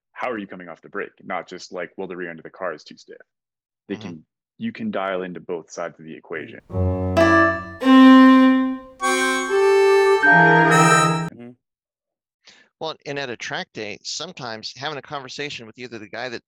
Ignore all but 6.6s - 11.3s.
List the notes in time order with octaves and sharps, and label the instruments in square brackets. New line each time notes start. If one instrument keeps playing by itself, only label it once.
[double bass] F#2
[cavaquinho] E4 D5
[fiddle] C4
[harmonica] C4 G5 C#6 [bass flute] F#4
[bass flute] G4 [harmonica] A4
[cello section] E3 G#4 A#4 [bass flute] D4 [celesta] F5 G6
[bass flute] D3 [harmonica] D#5 G5 E6